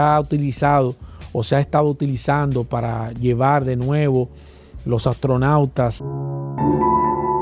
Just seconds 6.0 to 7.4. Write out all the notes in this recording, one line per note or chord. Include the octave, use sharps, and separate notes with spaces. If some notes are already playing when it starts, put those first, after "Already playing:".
Already playing: C#2 C#3
D2 D3 F3 A5
B5
A5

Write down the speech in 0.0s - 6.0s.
ha utilizado o se ha estado utilizando para llevar de nuevo los astronautas